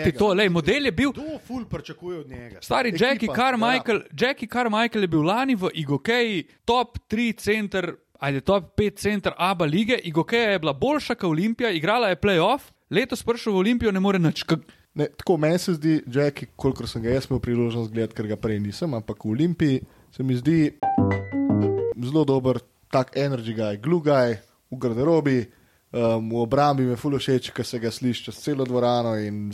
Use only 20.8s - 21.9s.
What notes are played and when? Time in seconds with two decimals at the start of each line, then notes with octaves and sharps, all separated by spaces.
20.83 G5
20.98 G2
21.11 B6
21.32 C#4
21.50 G#2
21.62 G4
21.78 A#4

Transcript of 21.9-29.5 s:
zelo dober, tak energy guy, glue guy v garderobi. Um, v obrambi mi je fulo všeč, ker se ga sliši čez celo dvorano in